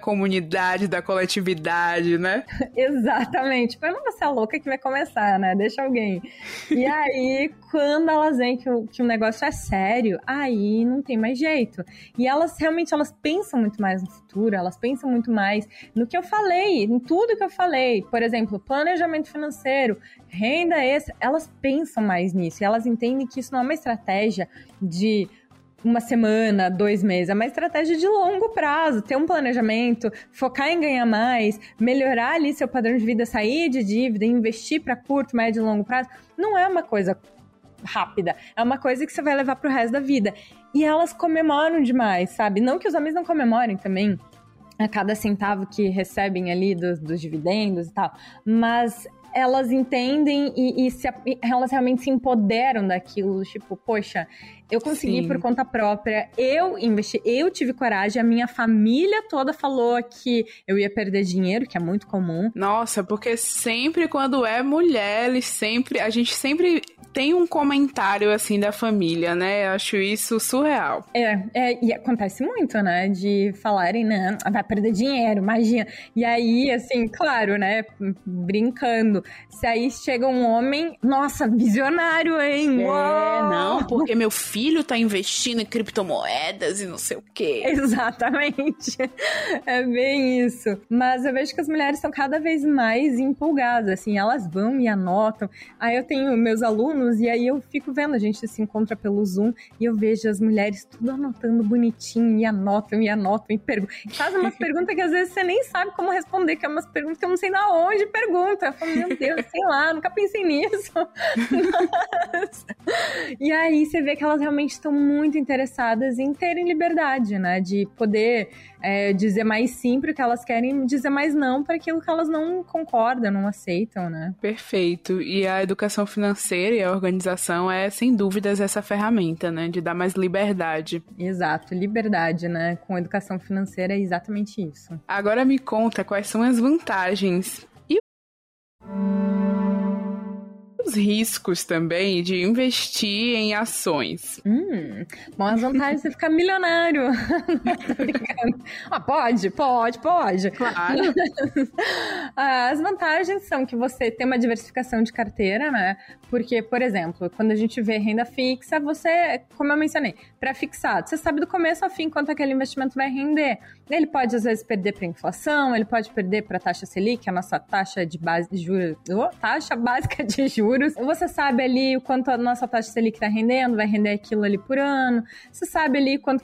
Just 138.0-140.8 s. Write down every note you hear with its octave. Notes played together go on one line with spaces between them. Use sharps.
G3 A3